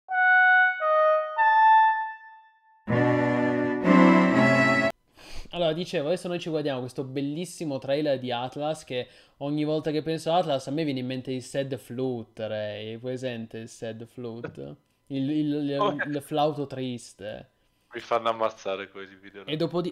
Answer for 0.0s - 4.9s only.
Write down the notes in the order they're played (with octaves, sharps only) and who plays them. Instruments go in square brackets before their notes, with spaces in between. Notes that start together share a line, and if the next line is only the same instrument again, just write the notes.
[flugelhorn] F#5
D#5
A5
[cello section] B2 D4
F#3 C4 D4 E4 C5
C3 A3 C#4 E5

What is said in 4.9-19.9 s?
Allora, dicevo, adesso noi ci guardiamo questo bellissimo trailer di Atlas che ogni volta che penso a Atlas a me viene in mente il Sad Flute, Ray. Presente il Sad Flute? Il, il- il- il flauto triste. Mi fanno ammazzare questi video. E dopo di...